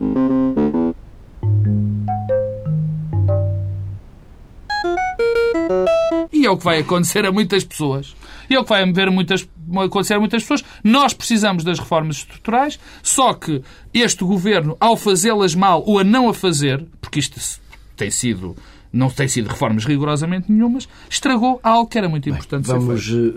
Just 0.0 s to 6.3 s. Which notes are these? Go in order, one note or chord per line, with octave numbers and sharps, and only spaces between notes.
G#1
C3
C3
D2
E2
G#2
G#3
F#5
C5
D#3
G2
D5
G#5
F4
F#5
A#4
A#4
E4
F#3
E5
E4